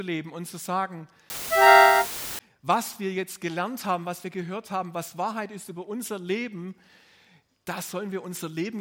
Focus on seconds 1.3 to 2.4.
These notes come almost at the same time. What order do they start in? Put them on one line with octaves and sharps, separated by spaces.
E5 G4 A#5 F5